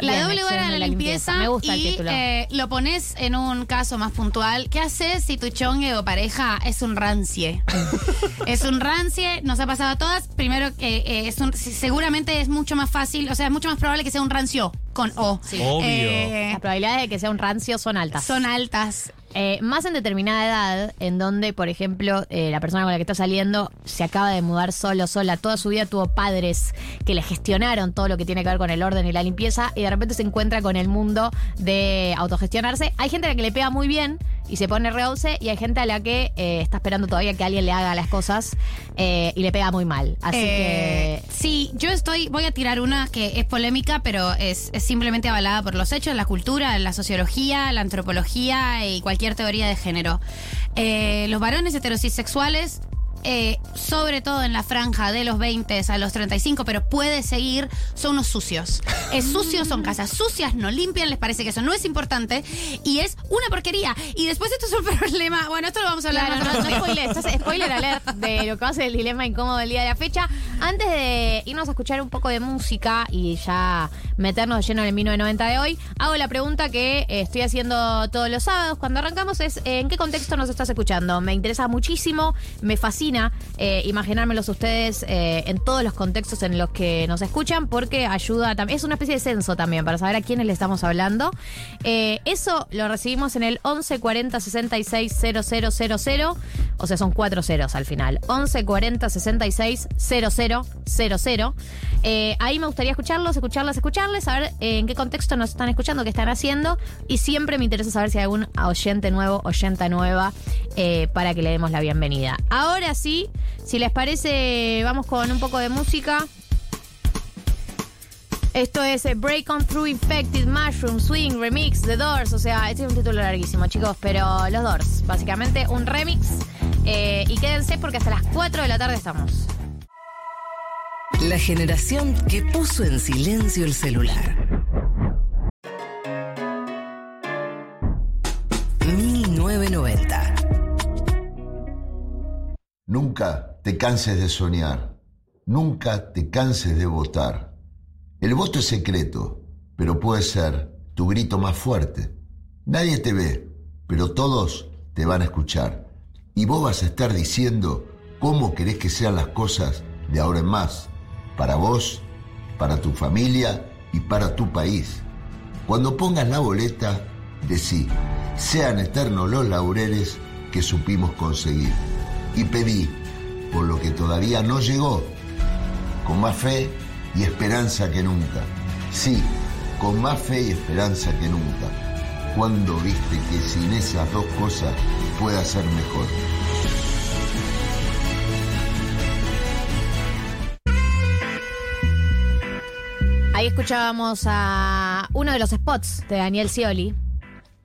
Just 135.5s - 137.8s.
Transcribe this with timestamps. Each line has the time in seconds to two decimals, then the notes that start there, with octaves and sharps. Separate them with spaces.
135.64 F#3 A#4 D#5 A#5
135.79 G#4 F5 A#5
136.04 C#3 C5 D#5 A#5
136.36 B3 G#4 C#5 D5 E5
136.67 F#4 E5
137.23 D3 G#3 D4 F4 F5